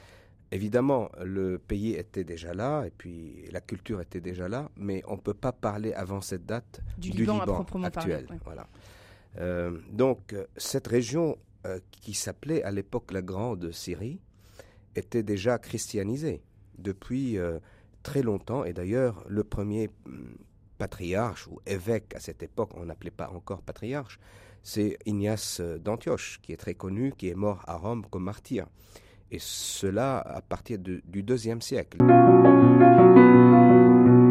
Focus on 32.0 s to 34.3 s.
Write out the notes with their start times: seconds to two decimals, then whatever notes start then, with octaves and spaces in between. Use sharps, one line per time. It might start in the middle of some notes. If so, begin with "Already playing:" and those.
Already playing: B2 F#3 C#4
32.08 F4
32.27 F#3
32.45 C#4
32.62 B2
32.80 F4
32.98 F#3
33.16 B3
33.34 B2
33.52 F4
33.69 F#3
33.87 B3
34.06 B2